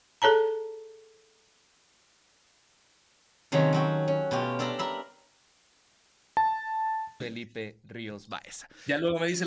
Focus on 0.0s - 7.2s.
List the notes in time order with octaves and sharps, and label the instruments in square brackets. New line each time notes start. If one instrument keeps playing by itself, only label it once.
[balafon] G#4 A4 C#5 A5 A#5
[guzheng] C3 D#3 F#3 A3 C#4
F#3 F#4 G5
C#4
B2 A3 F4 G4
D4 A4 E5 A5 A#5
A#4 E5 B5
[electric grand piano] A5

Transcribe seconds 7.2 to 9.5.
Felipe Ríos Baeza. Ya luego me dice